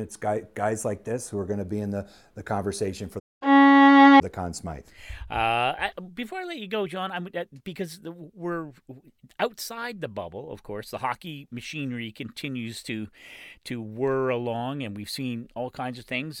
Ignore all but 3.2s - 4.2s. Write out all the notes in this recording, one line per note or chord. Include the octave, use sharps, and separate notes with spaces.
C#4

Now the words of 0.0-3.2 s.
it's guy, guys like this who are going to be in the, the conversation for